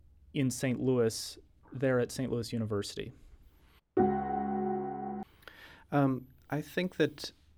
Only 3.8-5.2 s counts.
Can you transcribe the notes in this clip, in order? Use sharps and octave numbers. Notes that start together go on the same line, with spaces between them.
C#2 F#4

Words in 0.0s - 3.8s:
in St. Louis, there at St. Louis University?